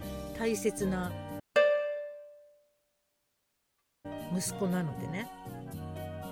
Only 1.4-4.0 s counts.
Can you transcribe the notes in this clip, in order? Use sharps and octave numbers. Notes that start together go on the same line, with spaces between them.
C5 D5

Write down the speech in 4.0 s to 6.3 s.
息子なのでね。